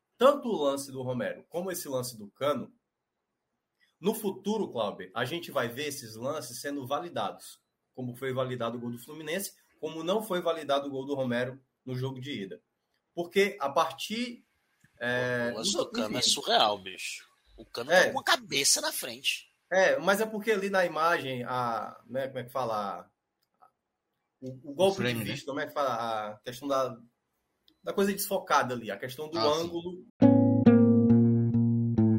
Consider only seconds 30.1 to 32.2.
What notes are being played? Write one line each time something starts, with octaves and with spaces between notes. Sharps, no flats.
A2 B3 C#4
A2 A#3 C4
A#2
A#2
A2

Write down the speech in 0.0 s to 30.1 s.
tanto o lance do Romero como esse lance do Cano, no futuro, Cláudio, a gente vai ver esses lances sendo validados, como foi validado o gol do Fluminense, como não foi validado o gol do Romero no jogo de ida. Porque a partir. É, o lance do Cano é surreal, bicho. O Cano é, tá com uma cabeça na frente. É, mas é porque ali na imagem, a. Né, como é que fala? O, o golpe frame, de vista, como é que fala? A questão da, da coisa desfocada ali, a questão do ah, ângulo.